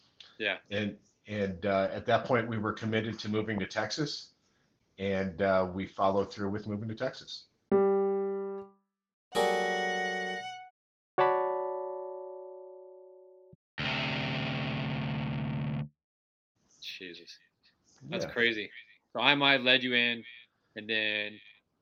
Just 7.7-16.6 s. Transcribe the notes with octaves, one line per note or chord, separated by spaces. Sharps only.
G3
F#3 G3 A#3 F#4 G#4 A4 F#5 A#6
F#4 C#5 D5 A5 B5
D2 C3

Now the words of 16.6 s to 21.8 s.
Jesus, that's yeah. crazy. So IMI led you in, and then